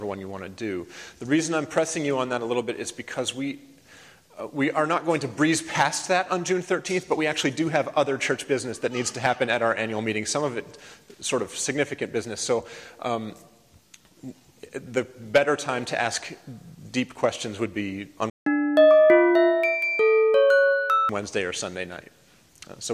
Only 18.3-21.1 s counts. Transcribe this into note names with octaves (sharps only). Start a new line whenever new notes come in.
D4
D#5
D6
F4
E5
D7
D7
A4
C#5
F#6
E6